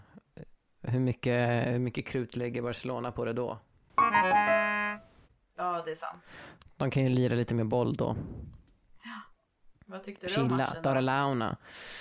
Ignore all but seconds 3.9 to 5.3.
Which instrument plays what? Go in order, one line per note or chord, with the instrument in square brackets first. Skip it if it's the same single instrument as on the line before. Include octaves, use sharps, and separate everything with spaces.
[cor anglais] A#3 [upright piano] C#6
[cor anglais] G#3 [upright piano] A#5
[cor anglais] F#3
[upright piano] G#5
[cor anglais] G#3
[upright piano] E5